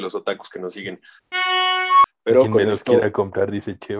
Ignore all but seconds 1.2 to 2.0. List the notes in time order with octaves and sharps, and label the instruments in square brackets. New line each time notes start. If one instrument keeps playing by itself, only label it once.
[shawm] F#4
[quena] C#6